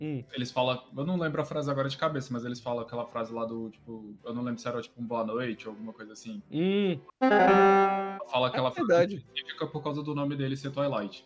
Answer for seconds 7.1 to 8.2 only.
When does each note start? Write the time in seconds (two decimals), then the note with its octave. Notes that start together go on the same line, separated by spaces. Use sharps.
7.22 C4
7.31 G#3
7.39 F#3
7.47 G3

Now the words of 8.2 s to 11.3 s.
Fala aquela é frase específica por causa do nome dele ser Twilight.